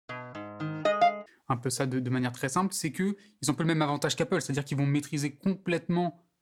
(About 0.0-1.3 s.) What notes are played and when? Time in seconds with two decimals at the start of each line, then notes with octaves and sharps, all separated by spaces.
0.09 B2
0.35 G#2
0.60 D#3
0.85 G#3 D#5
1.01 F5